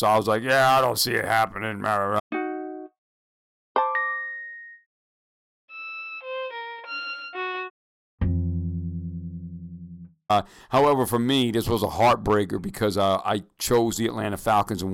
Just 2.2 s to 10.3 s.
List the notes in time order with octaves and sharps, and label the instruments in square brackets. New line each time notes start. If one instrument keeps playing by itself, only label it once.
[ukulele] D#4 F#4
[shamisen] C5 A5 [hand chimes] D6
[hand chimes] A#6
[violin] E6
C5
A#4
F6
F#4
[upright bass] F2 E3